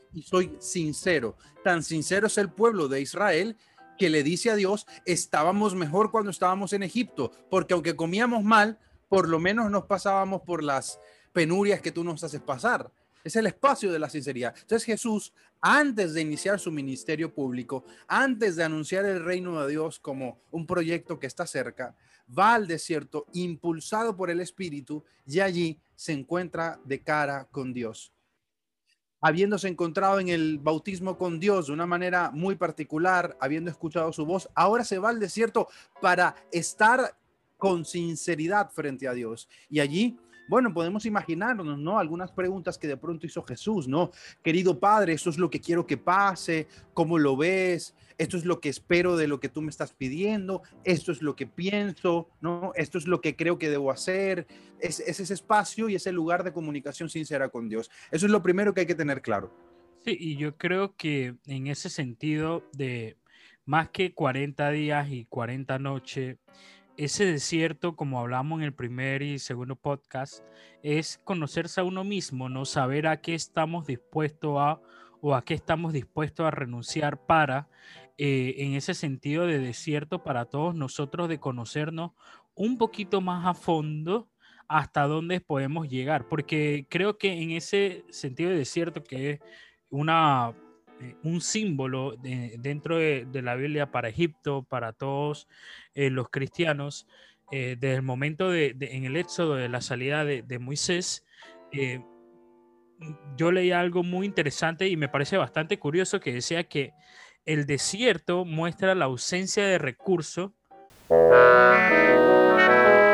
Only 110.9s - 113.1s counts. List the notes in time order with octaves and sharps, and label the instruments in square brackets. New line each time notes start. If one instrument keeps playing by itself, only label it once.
[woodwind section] E2
B2
F#3
A3
E2 D#4
B2
F#3
A3
F#4
B2 E4
G#3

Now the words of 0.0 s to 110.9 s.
y soy sincero. Tan sincero es el pueblo de Israel que le dice a Dios, estábamos mejor cuando estábamos en Egipto, porque aunque comíamos mal, por lo menos nos pasábamos por las penurias que tú nos haces pasar. Es el espacio de la sinceridad. Entonces Jesús, antes de iniciar su ministerio público, antes de anunciar el reino de Dios como un proyecto que está cerca, va al desierto impulsado por el Espíritu y allí se encuentra de cara con Dios. Habiéndose encontrado en el bautismo con Dios de una manera muy particular, habiendo escuchado su voz, ahora se va al desierto para estar con sinceridad frente a Dios. Y allí Bueno, podemos imaginarnos, ¿no? Algunas preguntas que de pronto hizo Jesús, ¿no? Querido Padre, esto es lo que quiero que pase, ¿cómo lo ves? Esto es lo que espero de lo que tú me estás pidiendo, esto es lo que pienso, ¿no? Esto es lo que creo que debo hacer. Es, es ese espacio y ese lugar de comunicación sincera con Dios. Eso es lo primero que hay que tener claro. Sí, y yo creo que en ese sentido de más que 40 días y 40 noches, ese desierto, como hablamos en el primer y segundo podcast, es conocerse a uno mismo, no saber a qué estamos dispuestos a o a qué estamos dispuestos a renunciar para, eh, en ese sentido de desierto para todos nosotros, de conocernos un poquito más a fondo hasta dónde podemos llegar, porque creo que en ese sentido de desierto que es una un símbolo dentro de, la Biblia para Egipto, para todos eh, los cristianos, eh, desde el momento de, en el éxodo de la salida de, Moisés, yo leí algo muy interesante y me parece bastante curioso que decía que el desierto muestra la ausencia de recursos